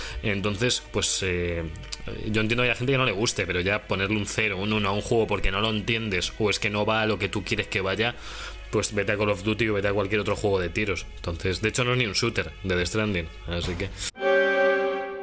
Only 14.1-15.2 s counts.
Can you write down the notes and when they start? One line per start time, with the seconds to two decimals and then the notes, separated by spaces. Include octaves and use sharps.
14.21 G3 C4 C#4 G4 C#5 G5